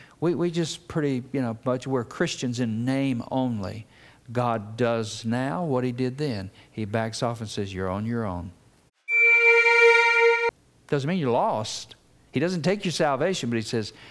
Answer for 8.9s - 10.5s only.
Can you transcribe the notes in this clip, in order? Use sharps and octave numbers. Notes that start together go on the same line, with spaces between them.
A#4 A#5 C7 D7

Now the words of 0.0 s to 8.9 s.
We, we just pretty, you know, but we're Christians in name only. God does now what He did then. He backs off and says, You're on your own.